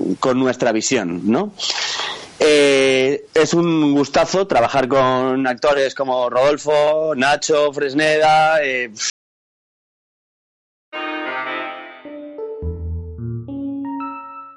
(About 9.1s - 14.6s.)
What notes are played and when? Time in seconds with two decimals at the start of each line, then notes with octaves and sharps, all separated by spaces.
10.94 F2 D#3 D#4
11.26 C3
11.46 F3 A3 C4 D#4 E4
12.05 D4
12.38 A4
12.62 E2
13.18 A#2
13.48 C#4
13.85 A#5
14.00 E6